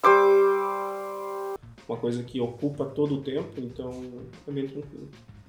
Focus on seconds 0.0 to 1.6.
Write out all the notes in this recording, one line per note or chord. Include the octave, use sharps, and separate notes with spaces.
G3 C5 D6 E6